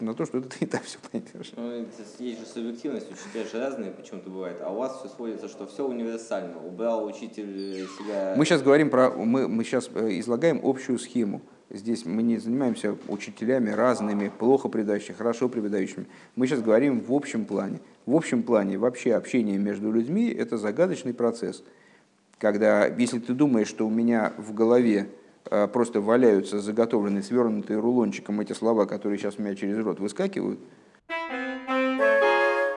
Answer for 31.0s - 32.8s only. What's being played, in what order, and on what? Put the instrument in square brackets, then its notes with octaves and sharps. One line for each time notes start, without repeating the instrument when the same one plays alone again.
[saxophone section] E4
B3 C4
C4
[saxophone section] A3 [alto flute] C#5
[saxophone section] D#4 F4 G#4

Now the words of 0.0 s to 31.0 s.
на то, что ты и так все поймешь. Ну, есть же субъективность, учителя же разные почему-то бывает, а у вас все сводится, что все универсально. Убрал учитель себя... Мы сейчас говорим про... Мы, мы сейчас э, излагаем общую схему. Здесь мы не занимаемся учителями разными, плохо преподающими, хорошо преподающими. Мы сейчас говорим в общем плане. В общем плане вообще общение между людьми– это загадочный процесс. Когда, если ты думаешь, что у меня в голове а, просто валяются заготовленные, свернутые рулончиком эти слова, которые сейчас у меня через рот выскакивают,